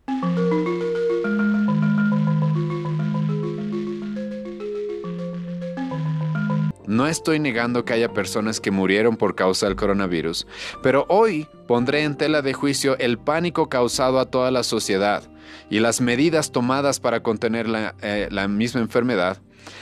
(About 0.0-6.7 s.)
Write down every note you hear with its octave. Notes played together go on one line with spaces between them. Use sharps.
C4
F3
A#4
D#4
F4
A#4
A#4
F4
G#3
G#3
G#3
D#3
G#3
G#3
D#3
D#3
D#3
F4
F4
D#3
G#3
D#3
G#4
F4
G#3
F4
F4
G#3
C5
C5
F4
G#4
G#4
F4
F3
C5
F3
F3
C5
C4
D#3
D#3
D#3
G#3
D#3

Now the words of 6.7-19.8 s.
no estoy negando que haya personas que murieron por causa del coronavirus, pero hoy pondré en tela de juicio el pánico causado a toda la sociedad y las medidas tomadas para contener la, eh, misma enfermedad